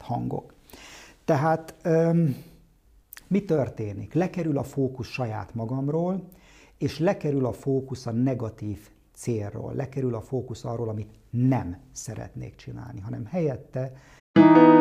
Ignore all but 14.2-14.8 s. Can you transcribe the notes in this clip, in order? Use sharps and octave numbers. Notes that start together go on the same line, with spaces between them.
E3 D#4
B3